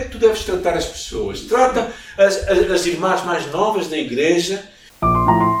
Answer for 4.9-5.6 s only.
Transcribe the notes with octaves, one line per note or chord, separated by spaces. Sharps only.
A#1 D6
C6
A2 F3 A#5
C6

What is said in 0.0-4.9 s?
que tu deves tratar as pessoas? Trata as, as, as irmãs mais novas da igreja